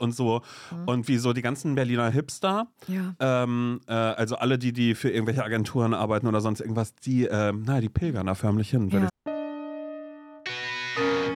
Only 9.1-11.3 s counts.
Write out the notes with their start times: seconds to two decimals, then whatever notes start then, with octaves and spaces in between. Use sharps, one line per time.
9.26 D4 D#5
10.46 F#4 B4
10.96 F2 B2 C#4 A#4 D#6 A6 D#7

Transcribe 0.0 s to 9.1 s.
und so. Und wie so die ganzen Berliner Hipster, Ja. ähm, äh, also alle, die, die für irgendwelche Agenturen arbeiten oder sonst irgendwas, die, ähm, na, die pilgern da förmlich hin, würde ja.